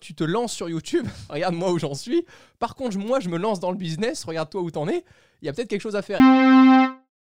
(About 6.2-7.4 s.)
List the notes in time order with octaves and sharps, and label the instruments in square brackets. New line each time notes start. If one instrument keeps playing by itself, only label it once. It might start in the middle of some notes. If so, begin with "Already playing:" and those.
Already playing: [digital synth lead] C4